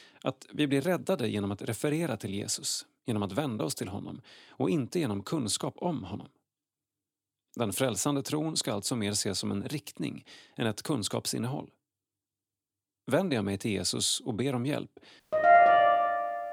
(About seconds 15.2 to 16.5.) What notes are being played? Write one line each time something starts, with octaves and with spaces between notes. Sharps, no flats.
D#5
F5
D5
D5